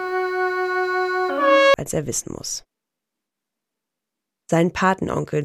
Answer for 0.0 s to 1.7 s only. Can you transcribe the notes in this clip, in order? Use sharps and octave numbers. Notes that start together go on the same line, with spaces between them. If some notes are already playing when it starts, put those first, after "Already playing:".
Already playing: F#4
C#4
D#4 C#5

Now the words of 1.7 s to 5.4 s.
als er wissen muss. Sein Patenonkel